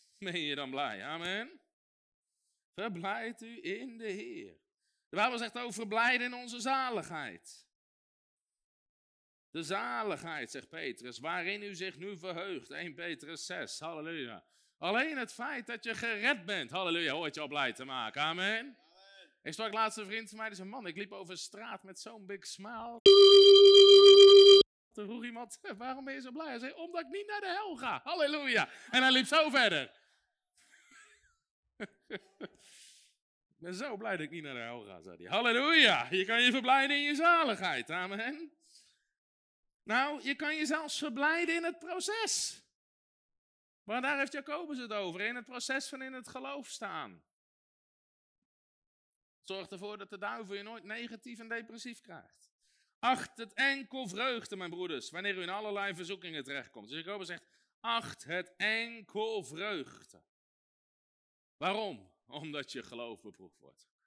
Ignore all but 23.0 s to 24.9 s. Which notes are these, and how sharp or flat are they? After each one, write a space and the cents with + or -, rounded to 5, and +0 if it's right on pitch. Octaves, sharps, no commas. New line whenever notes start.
G4 +20